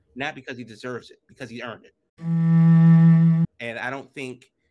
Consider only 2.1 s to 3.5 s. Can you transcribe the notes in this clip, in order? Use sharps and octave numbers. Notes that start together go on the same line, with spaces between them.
E3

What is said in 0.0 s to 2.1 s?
not because he deserves it, because he earned it.